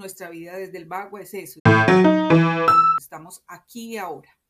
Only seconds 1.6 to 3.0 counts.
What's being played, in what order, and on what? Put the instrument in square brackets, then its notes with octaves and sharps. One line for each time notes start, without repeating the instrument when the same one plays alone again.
[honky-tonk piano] A2
F#3
D#4
E3
E6